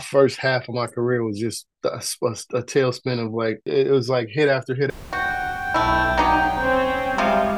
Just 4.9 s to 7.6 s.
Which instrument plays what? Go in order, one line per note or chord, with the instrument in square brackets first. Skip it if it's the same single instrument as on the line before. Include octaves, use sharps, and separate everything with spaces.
[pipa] F#4 [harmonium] G5
[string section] B1 [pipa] A3 E4
[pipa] F#3 D#4 G4
[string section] C4 C#4
[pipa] C3 F3 F4 [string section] G3 G#3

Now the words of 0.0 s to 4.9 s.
first half of my career was just a, a, a, tailspin of like it was like hit after hit